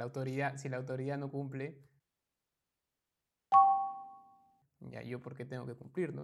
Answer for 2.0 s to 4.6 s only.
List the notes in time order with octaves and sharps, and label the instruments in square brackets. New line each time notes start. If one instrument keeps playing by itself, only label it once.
[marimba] G5 C#6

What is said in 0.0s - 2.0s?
la autoridad, si la autoridad no cumple,